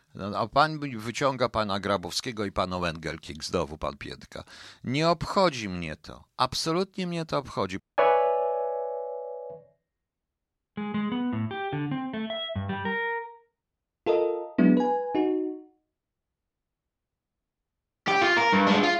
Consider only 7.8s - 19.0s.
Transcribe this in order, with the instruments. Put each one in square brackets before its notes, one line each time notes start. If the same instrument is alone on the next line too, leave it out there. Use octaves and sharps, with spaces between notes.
[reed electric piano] B4 C#5 D5 E5 G#5
[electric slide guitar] G#3
G#3
B3
A2
G4
D3
C4
A3
E5
G2
G3
A#4
[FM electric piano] F4 A4 A#4 D#5
F#3 G#3 B3 D4 E4
B4 G#5
D#4 F#4
[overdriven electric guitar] G4
F4
A#4
G2
G#3 D4
F4